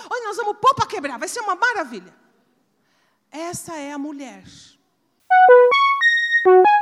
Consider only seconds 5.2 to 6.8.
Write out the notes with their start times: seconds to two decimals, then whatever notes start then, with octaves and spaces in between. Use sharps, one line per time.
5.30 F#5
5.49 B4
5.71 C#6
6.01 A#6
6.45 F#4
6.65 G#5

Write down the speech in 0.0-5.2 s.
Olha, nós vamos pôr para quebrar, vai ser uma maravilha. Essa é a mulher.